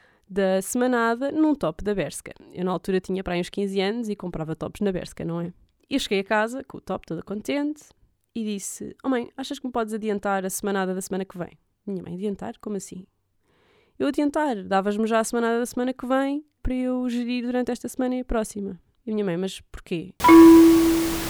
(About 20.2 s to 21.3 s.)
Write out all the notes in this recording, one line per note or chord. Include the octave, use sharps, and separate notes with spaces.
E4 B5